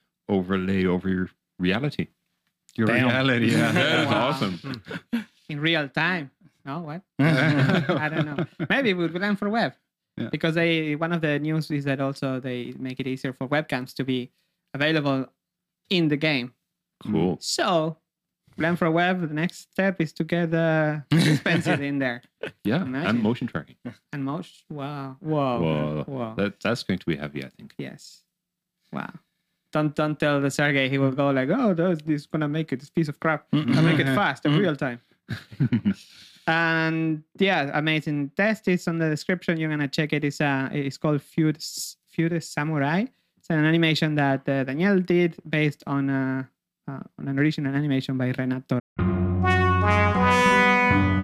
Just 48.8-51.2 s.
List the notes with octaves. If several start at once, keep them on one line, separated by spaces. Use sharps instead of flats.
F#2 F3
F#4
G#3
F#3 B3
G3
F#2 D4